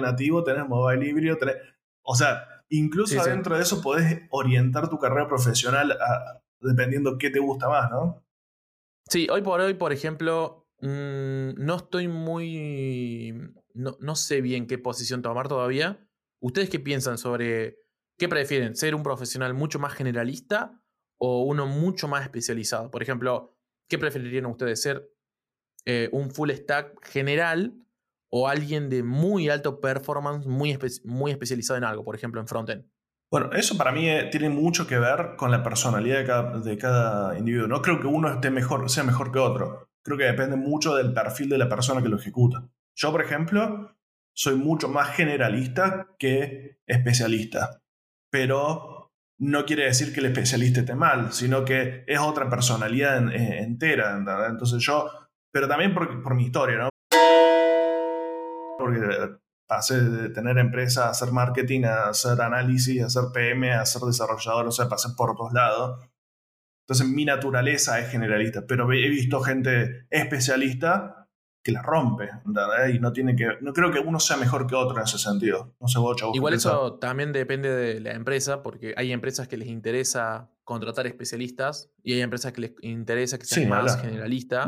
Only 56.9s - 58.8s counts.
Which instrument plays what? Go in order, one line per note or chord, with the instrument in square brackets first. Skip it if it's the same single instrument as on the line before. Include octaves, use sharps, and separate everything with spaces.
[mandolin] E4 A#4 B4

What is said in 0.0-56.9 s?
nativo, tenés el mobile híbrido, tenés... O sea, Incluso dentro de eso podés orientar tu carrera profesional dependiendo qué te gusta más, ¿no? Sí, hoy por hoy, por ejemplo, mm, no estoy muy... No, no, sé bien qué posición tomar todavía. ¿Ustedes qué piensan sobre qué prefieren? ¿Ser un profesional mucho más generalista o uno mucho más especializado? Por ejemplo, ¿qué preferirían ustedes? ¿Ser eh, un full stack general o alguien de muy alto performance, muy, muy especializado en algo, por ejemplo en frontend. Bueno, eso para mí eh, tiene mucho que ver con la personalidad de cada, de cada individuo. No creo que uno esté mejor, sea mejor que otro. Creo que depende mucho del perfil de la persona que lo ejecuta. Yo, por ejemplo, soy mucho más generalista que especialista. Pero no quiere decir que el especialista esté mal, sino que es otra personalidad entera. Entonces yo, pero también por, por mi historia, ¿no?